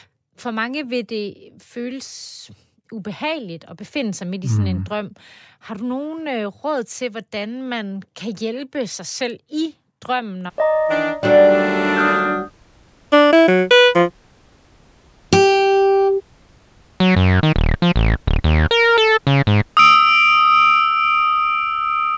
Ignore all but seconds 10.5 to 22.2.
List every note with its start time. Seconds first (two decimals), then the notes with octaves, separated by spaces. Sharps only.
10.58 D5 D#5 A#5
10.88 D#3 E3 D4
11.23 D#2 F#3 G3 A3 D4 D5
11.97 D#6 F6 G6
13.13 D4
13.33 E4
13.48 F#3
13.71 B4
13.95 F3
15.33 G4
17.00 F#3
17.16 F#2
17.43 D#3
17.56 D#1
17.82 F3
17.96 A1
18.27 D1
18.44 D#2
18.71 A#4
18.98 A4
19.27 C#3
19.47 G#2
19.77 D#6 E6 D7